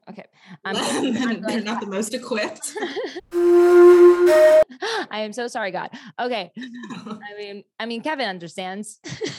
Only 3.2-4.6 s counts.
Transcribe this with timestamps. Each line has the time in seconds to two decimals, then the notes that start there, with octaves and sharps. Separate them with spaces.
3.33 F4
4.28 D#5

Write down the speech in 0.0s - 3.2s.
Okay. I'm, I'm they're not the most equipped.